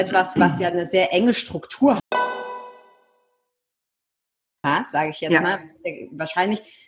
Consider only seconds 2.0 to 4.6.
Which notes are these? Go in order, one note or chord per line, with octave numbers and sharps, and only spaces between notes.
B4 B5